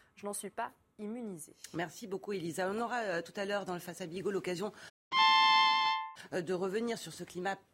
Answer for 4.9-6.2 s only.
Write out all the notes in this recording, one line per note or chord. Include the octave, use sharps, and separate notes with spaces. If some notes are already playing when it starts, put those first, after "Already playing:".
A5 C6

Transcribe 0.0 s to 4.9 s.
Je n'en suis pas Merci beaucoup, Elisa. On aura euh, tout à l'heure dans le Face à Bigot l'occasion